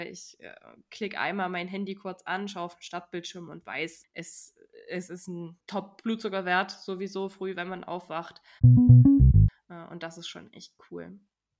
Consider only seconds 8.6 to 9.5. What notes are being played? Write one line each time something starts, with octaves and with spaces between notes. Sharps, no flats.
B2
B3
B2
C#4
C2
G#1